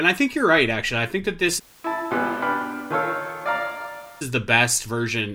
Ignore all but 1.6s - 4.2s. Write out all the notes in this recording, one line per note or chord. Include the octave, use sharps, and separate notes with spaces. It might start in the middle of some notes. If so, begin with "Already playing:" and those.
E4 A5
G#1 B2 G4 B4
D4 B4 G5 B5 F6
D#3 F4 A4 C#5 F5 E6
D5 F5 A#5 D6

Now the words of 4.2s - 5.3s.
is the best version